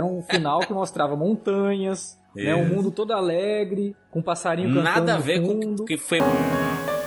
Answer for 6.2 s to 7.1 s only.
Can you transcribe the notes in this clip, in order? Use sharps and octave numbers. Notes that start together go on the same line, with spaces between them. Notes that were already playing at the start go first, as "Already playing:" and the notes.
Already playing: E2 C3 D#3 G#3 C#4
C#5
D5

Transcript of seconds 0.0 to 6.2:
um final que mostrava montanhas, né, um Isso. mundo todo alegre, com um passarinho cantando Nada a no ver com o que foi